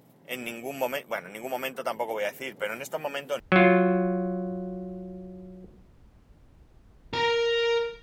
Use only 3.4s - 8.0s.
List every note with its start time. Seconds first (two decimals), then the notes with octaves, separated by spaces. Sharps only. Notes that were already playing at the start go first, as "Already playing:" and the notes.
3.52 F#3 F4
7.14 A#4 A#5